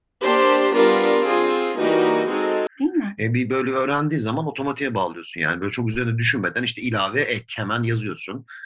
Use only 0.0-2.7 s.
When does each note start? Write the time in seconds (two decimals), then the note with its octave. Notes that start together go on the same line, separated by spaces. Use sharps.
0.21 A#3 D4 G4 C5
0.73 G3 B3 D4 F4 A#4
1.25 C4 F4 G#4
1.77 E3 G3 A#3 D#4 F#4
2.28 G#3 C4 D#4 F#4 A4